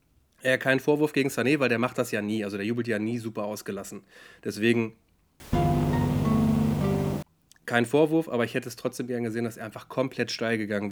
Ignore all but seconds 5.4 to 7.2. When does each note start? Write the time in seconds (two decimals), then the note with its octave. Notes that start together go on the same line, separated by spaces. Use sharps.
5.53 G1 E2 B3 F4 F5
5.89 B1 G#2 A#5
6.25 A3
6.81 G3 G4